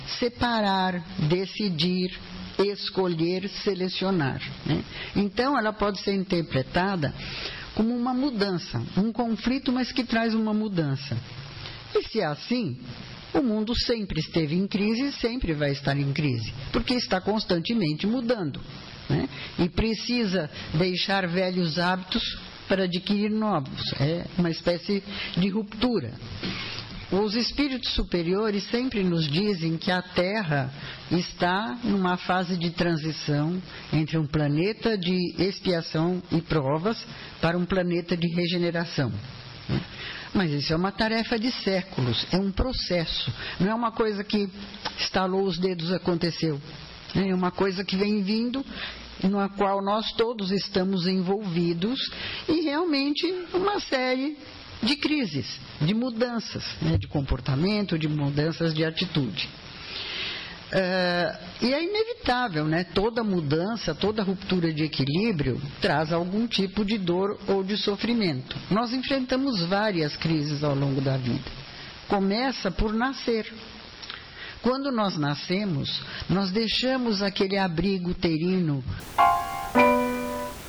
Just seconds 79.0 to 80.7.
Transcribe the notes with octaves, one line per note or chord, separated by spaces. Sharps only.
F5 G5 G#5 C6 C#6
B3 D5 B5 D7